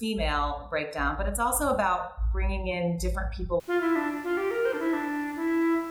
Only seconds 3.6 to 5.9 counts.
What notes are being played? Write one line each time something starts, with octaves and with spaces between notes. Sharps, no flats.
F4
E4
D4
F4
G4
A#4
C5
D4
E4
D4
E4